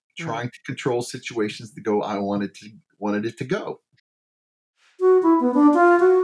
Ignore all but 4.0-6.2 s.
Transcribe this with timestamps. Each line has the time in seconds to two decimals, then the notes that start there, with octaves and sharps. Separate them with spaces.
5.00 F#4
5.23 E4
5.40 B3
5.54 D4
5.74 F4
6.00 F#4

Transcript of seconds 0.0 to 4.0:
trying to control situations to go I wanted to wanted it to go.